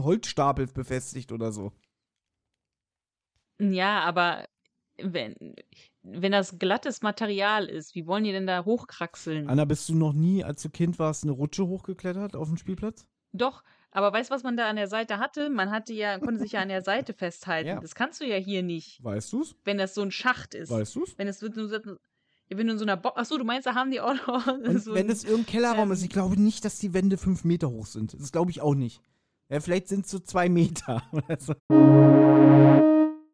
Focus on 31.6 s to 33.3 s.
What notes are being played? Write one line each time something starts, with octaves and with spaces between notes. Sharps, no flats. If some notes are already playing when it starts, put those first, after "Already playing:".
C#3 D#4